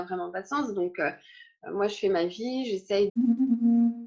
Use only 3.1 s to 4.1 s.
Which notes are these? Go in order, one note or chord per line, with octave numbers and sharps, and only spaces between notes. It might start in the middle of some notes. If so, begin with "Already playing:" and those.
A#3
C4
A#3
C4
A#3
A#3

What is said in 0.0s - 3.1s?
vraiment pas de sens. Donc, euh, moi, je fais ma vie, j'essaye